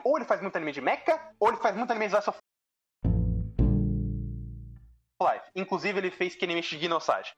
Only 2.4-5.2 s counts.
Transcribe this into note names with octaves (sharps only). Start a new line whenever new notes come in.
A1 F2
A#1 D3 G3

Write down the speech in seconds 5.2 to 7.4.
Life. Inclusive ele fez key animation de Genosage.